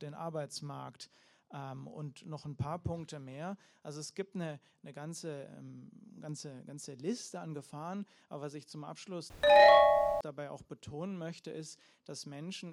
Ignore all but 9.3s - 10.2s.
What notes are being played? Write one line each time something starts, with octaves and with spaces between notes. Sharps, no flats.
D5
G#5
D#5
E5
C#6